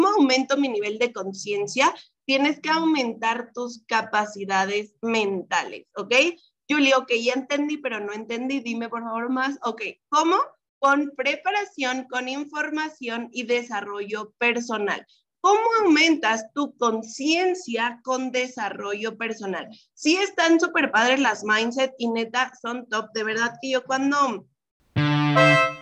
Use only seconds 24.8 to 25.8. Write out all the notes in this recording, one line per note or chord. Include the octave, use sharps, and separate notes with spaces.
D3
C5 E5